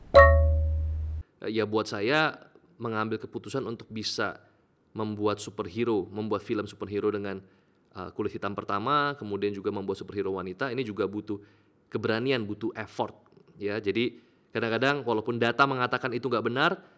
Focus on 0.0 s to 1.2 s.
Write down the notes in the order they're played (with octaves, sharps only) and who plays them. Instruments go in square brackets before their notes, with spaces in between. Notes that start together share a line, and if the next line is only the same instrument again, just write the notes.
[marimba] D#2 C#5 C#6 E6 A#6